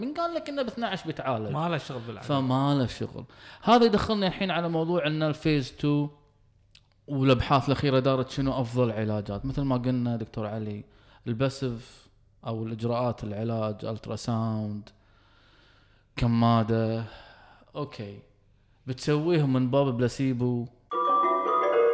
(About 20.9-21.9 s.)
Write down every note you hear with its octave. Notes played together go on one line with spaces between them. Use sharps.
F4 B4 D6
C#4 C#5 D6
F4 F#4 E5
F4 A4 B4 C#6 D#6
F#4 G4 B4 D5 D#5
G4 A#4 C5